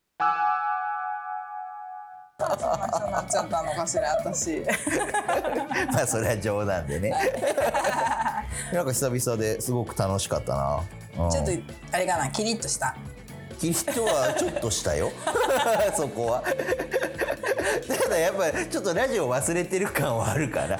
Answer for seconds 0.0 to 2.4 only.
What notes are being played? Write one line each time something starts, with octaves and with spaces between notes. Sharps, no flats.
F#5 G#5 D6 E6 F#6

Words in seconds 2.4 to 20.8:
なっちゃったのかしら私まあそれは冗談でね。なんか久々ですごく楽しかったな。うんちょっとあれかなキリッとしたキリッとはちょっとしたよ。そこは。ただやっぱちょっとラジオ忘れてる感はあるから。